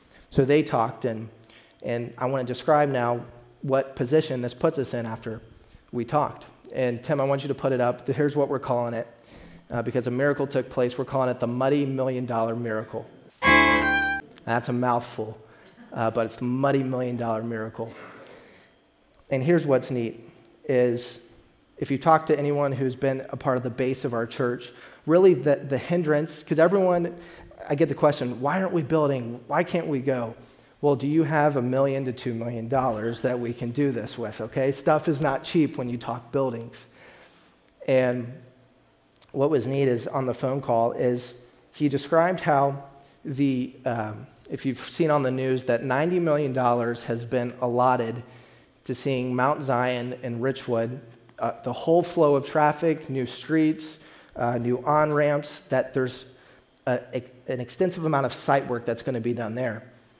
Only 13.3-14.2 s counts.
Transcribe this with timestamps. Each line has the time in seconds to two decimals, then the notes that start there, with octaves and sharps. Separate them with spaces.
13.42 D2 E4 C5 G#5 B5 C#6
13.81 G5